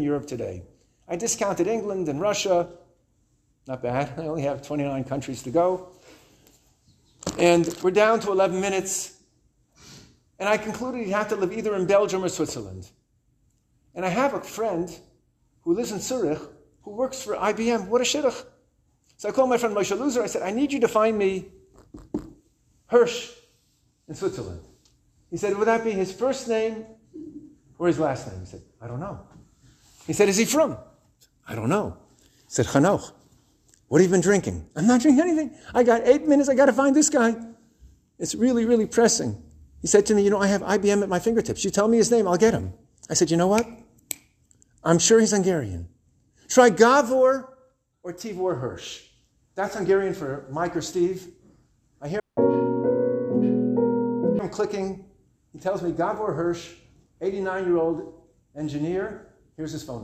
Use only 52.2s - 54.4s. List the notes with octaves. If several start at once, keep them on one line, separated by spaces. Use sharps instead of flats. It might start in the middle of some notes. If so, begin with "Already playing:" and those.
B2 A#3 C#4 A#4 C#5
B4
B2 G#3 B3 B4
A#4
F3 G#3 B4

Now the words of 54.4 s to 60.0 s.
him clicking. He tells me Gabor Hirsch, 89 year old engineer. Here's his phone